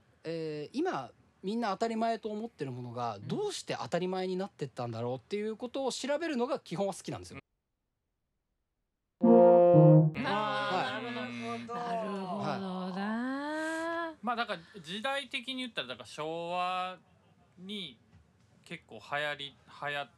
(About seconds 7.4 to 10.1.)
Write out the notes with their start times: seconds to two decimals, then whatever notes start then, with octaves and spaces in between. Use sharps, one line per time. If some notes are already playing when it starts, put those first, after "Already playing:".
9.23 F3 A#3
9.74 D#3